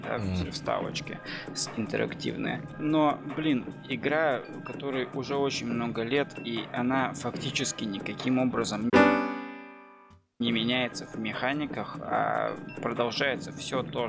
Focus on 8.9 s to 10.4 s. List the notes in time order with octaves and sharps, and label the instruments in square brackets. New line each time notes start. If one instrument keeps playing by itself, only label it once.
[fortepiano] G3 B3 C#4 D4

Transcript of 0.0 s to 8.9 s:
да, mm. вставочки с интерактивные. Но, блин, игра, которой уже очень много лет, и она фактически никаким образом